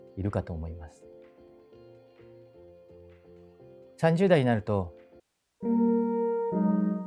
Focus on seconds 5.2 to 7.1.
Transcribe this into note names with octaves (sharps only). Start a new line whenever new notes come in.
G3 A#3 A#4
F#3 G#3 D#4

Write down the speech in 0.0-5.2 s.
いるかと思います。30代になると